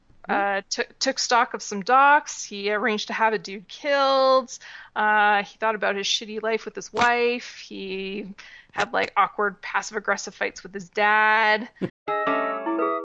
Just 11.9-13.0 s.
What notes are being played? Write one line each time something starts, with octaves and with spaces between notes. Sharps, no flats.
G#4 D#5 E6
G3 A3 C#4 D6
E4 D6
G#4 B4 E5 D#6